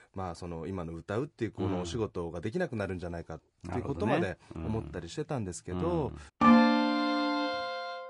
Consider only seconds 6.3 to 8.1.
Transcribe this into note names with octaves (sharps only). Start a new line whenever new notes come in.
A#3 D4 C5 F5 A5 D6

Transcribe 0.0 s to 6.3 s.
まあ、その今の歌うっていうこのお仕事ができなくなるんじゃないかっていうことまで思ったりしてたんですけど、うん。